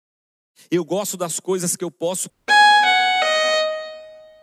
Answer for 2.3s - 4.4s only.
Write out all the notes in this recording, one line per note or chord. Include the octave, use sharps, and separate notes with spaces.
G#5
F#5
D#5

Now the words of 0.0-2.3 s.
eu gosto das coisas que eu posso